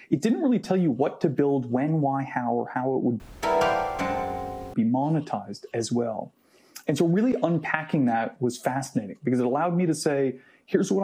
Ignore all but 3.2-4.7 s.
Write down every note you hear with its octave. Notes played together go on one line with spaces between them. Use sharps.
G3 B3 E4 A4 A#4
G4 A4 B4 C5 D5 F5
F#2 G#3 C4 F#5 A5